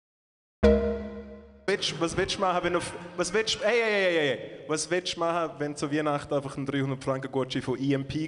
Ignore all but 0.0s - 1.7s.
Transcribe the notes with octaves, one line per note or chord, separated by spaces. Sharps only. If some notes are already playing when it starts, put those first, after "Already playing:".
C#2 G#3 A#4 E5